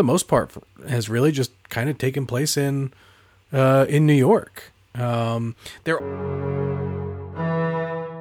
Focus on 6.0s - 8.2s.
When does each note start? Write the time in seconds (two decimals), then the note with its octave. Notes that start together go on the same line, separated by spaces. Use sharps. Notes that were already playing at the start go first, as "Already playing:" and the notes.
Already playing: F#2 C#3
7.34 E3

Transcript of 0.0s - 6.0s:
most part, has really just kind of taken place in uh, in New York. Um, there